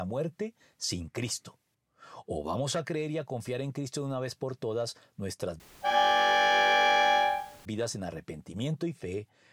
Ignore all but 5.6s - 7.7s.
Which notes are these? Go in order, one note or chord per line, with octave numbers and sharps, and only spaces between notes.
D5 G5 G#5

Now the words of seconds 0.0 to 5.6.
la muerte sin Cristo. O vamos a creer y a confiar en Cristo de una vez por todas nuestras